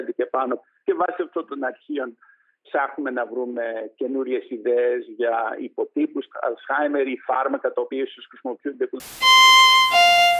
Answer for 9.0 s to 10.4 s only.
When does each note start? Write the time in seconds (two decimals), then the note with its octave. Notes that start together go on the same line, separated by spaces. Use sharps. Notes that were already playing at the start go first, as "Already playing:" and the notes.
9.23 C6
9.92 F5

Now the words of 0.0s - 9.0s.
και πάνω και βάσει αυτών των αρχείων ψάχνουμε να βρούμε καινούριες ιδέες για υποτύπους Alzheimer ή φάρμακα τα οποία ίσως χρησιμοποιούνται που